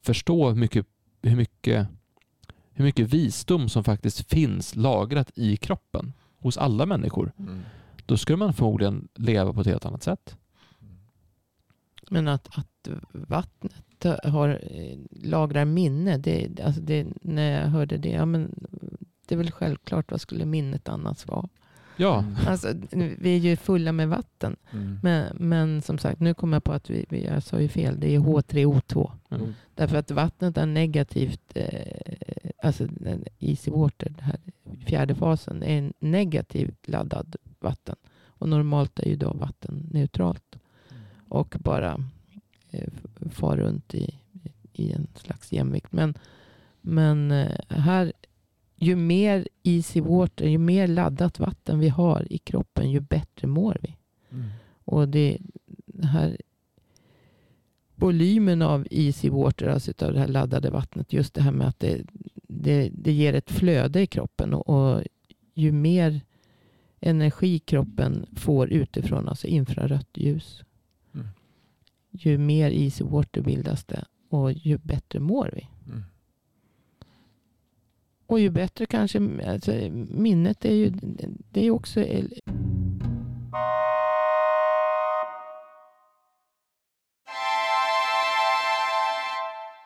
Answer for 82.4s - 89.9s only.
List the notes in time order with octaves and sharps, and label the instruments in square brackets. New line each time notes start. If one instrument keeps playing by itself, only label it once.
[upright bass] A#1 F#2
B2 A#3
[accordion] D#5 F#5 A#5 C6 C#6 D#6
[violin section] E5 G5 A5 C6 E6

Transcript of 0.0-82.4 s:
förstå hur mycket, hur mycket hur mycket visdom som faktiskt finns lagrat i kroppen hos alla människor, mm. då skulle man förmodligen leva på ett helt annat sätt. Men att, att vattnet har, eh, lagrar minne, det, alltså det, när jag hörde det, ja, men det är väl självklart, vad skulle minnet annars vara? Ja. Alltså, vi är ju fulla med vatten. Mm. Men, men som sagt, nu kommer jag på att vi, vi, jag sa ju fel. Det är H3O2. Mm. Därför att vattnet är negativt, eh, alltså easy water, den här fjärde fasen, är en negativt laddad vatten. Och normalt är ju då vatten neutralt. Mm. Och bara eh, far runt i, i en slags jämvikt. Men, men eh, här ju mer easy water, ju mer laddat vatten vi har i kroppen, ju bättre mår vi. Mm. Och det här volymen av easy water, alltså av det här laddade vattnet, just det här med att det, det, det ger ett flöde i kroppen. Och, och, ju mer energi kroppen får utifrån, alltså infrarött ljus. Mm. Ju mer easy water bildas det och ju bättre mår vi. Mm. Och ju bättre kanske, alltså, minnet är ju det är också